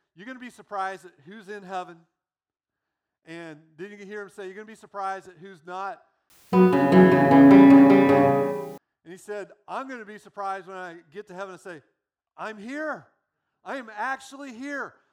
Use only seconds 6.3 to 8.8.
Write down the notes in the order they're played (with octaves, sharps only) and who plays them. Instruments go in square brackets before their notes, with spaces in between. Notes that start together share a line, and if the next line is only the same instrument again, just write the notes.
[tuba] F#3 [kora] B3
[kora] C#3
[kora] E3 [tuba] F#3
[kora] C#3
[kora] E3 [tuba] C#4
[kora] G3
C#3
G3
C#3